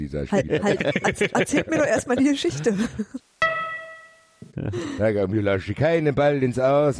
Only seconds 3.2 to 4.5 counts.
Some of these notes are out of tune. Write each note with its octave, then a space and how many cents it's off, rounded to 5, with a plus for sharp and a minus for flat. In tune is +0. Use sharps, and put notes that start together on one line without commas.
E5 -25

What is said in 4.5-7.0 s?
Da gab mir lasche keinen Ball ins Aus.